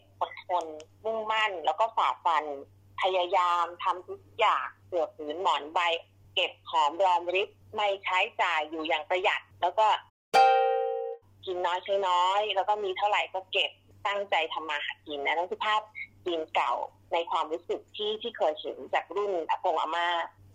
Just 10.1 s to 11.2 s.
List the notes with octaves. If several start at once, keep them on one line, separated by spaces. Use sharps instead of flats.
A#4 C5 D#5 G5